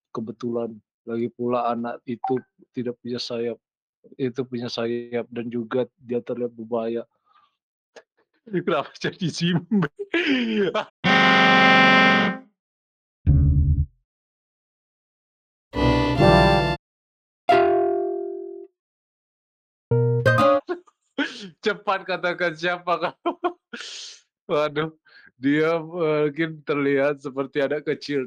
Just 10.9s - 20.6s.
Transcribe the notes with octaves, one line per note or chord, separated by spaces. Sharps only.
F#3 G#3 C4
E1 D2 C#3
C2 B2 D4 B4
B1 D3 E3 G3 F4 D5 F5 A5
F4 G4 E5 F5
B2 A#4
A#2 C5 D#5 G6
C#4 D4 F5 D#6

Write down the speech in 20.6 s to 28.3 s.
Cepat katakan siapa kamu. Waduh, dia mungkin terlihat seperti anak kecil,